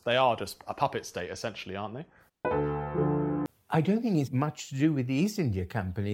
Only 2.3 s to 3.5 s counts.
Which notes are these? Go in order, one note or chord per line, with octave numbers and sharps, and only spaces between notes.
B4
D2 A4
D3 F3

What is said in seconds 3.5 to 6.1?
I don't think it's much to do with the East India Company.